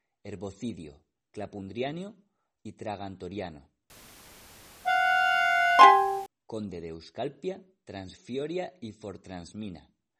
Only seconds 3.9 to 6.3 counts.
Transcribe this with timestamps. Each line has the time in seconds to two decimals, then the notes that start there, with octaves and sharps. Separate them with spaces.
4.87 F5 F#5
5.79 G4 G#5 C6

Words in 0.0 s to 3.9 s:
herbocidio, clapundriano y tragantoriano,